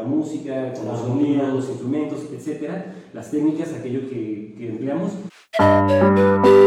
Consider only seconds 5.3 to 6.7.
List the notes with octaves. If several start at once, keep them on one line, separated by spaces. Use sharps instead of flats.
E5
G2 D#5
C#5
G3
B4
B3 G4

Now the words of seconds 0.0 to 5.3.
música, con los sonidos, los instrumentos, etc. Las técnicas, aquello que, que empleamos,